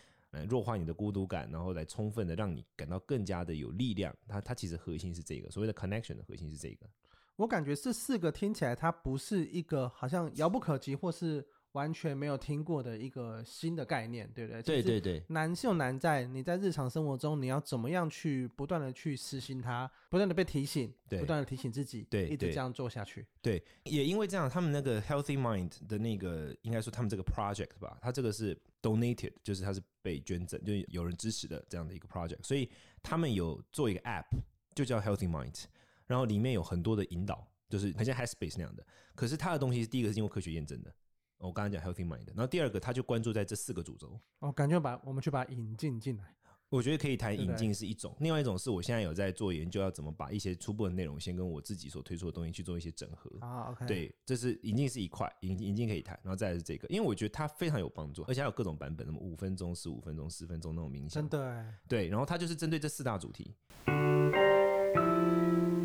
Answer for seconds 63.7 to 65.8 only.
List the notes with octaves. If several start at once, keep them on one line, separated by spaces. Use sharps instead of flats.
D3 F#4
G3 C5 A#5
F3 E4 E6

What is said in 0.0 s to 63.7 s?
来弱化你的孤独感，然后来充分的让你感到更加的有力量。它它其实核心是这个，所谓的 connection 的核心是这个。我感觉这四个听起来，它不是一个好像遥不可及，或是。完全没有听过的一个新的概念，对不对？对对对，难是有难在你在日常生活中，你要怎么样去不断的去实行它，不断的被提醒，对，不断的提醒自己，对，一直这样做下去。对，也因为这样，他们那个 Healthy Mind 的那个，应该说他们这个 project 吧，它这个是 donated，就是它是被捐赠，就是有人支持的这样的一个 project，所以 他们有做一个 app，就叫 Healthy Mind，然后里面有很多的引导，就是很像 Headspace 那样的。可是它的东西是第一个是经过科学验证的。我刚刚讲 healthy mind，然后第二个他就关注在这四个主轴。哦，感觉把我们去把它引进进来，我觉得可以谈引进是一种，另外一种是我现在有在做研究，要怎么把一些初步的内容先跟我自己所推出的东西去做一些整合。啊，OK，对，这是引进是一块，引引进可以谈，然后再来是这个，因为我觉得它非常有帮助，而且还有各种版本，什么五分钟、十五分钟、十分钟那种冥想，真的，对，然后它就是针对这四大主题，